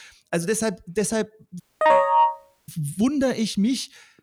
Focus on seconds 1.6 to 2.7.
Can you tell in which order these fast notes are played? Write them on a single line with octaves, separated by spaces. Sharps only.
D#5 A#5 C#5